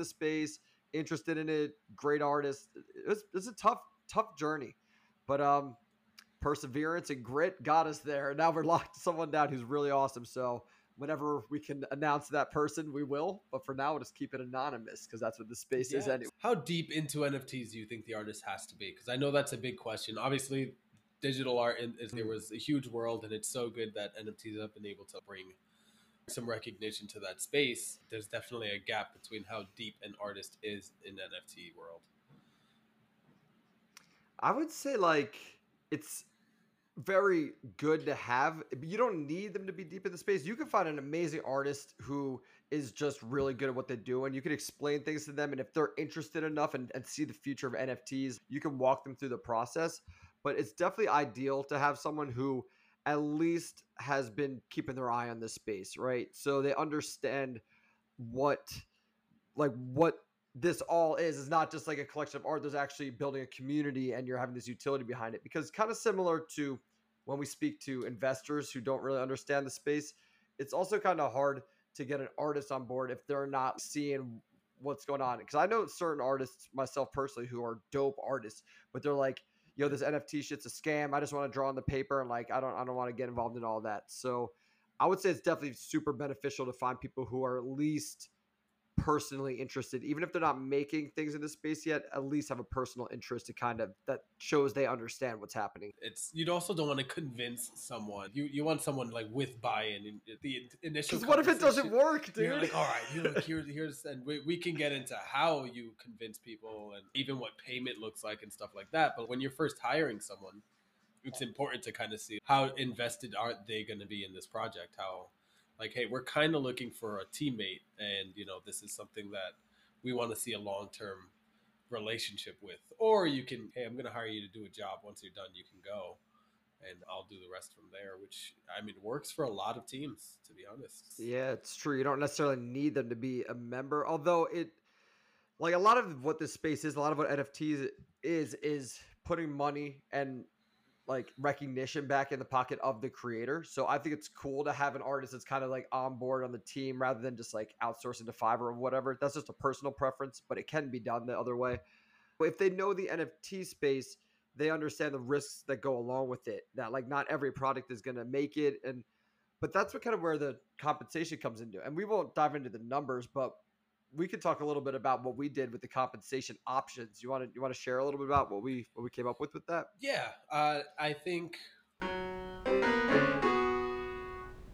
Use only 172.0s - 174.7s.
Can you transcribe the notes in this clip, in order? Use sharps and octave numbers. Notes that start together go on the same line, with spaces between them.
F#3
G3 C4
A#3 B3 F#6
D3 G#3 A3 C4 C#4
B3 F#4 G#4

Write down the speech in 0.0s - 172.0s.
space, interested in it, great artist, it's, it's a tough tough journey, but um perseverance and grit got us there. Now we're locked someone down who's really awesome. So whenever we can announce that person, we will. But for now, we'll just keep it anonymous because that's what the space is Yeah. anyway. How deep into NFTs do you think the artist has to be? Because I know that's a big question. Obviously, digital art is there was a huge world, and it's so good that NFTs have been able to bring some recognition to that space. There's definitely a gap between how deep an artist is in NFT world. I would say like it's very good to have. You don't need them to be deep in the space. You can find an amazing artist who is just really good at what they do, and you can explain things to them. And if they're interested enough and, and see the future of NFTs, you can walk them through the process. But it's definitely ideal to have someone who at least has been keeping their eye on this space, right? So they understand what like what this all is. Is not just like a collection of art. There's actually building a community and you're having this utility behind it. Because kind of similar to when we speak to investors who don't really understand the space it's also kind of hard to get an artist on board if they're not seeing what's going on. Because i know certain artists myself personally who are dope artists but they're like yo this nft shit's a scam. I just want to draw on the paper and like i don't i don't want to get involved in all that. So i would say it's definitely super beneficial to find people who are at least personally interested, even if they're not making things in this space yet, at least have a personal interest to kind of that shows they understand what's happening. It's you also don't want to convince someone. You you want someone like with buy-in in the initial. What if it doesn't work, dude? You're like, all right, you know, here's here's and we, we can get into how you convince people and even what payment looks like and stuff like that. But when you're first hiring someone, it's important to kind of see how invested are they going to be in this project, how like hey we're kind of looking for a teammate and you know this is something that we want to see a long-term relationship with. Or you can hey i'm going to hire you to do a job. Once you're done you can go and i'll do the rest from there which i mean works for a lot of teams to be honest. Yeah it's true. You don't necessarily need them to be a member although it like a lot of what this space is a lot of what nfts is is putting money and like recognition back in the pocket of the creator. So I think it's cool to have an artist that's kind of like on board on the team rather than just like outsourcing to Fiverr or whatever. That's just a personal preference, but it can be done the other way. But if they know the NFT space, they understand the risks that go along with it. That like not every product is going to make it and but that's what kind of where the compensation comes into. And we won't dive into the numbers, but we could talk a little bit about what we did with the compensation options. You want to you want to share a little bit about what we what we came up with with that? Yeah, uh, I think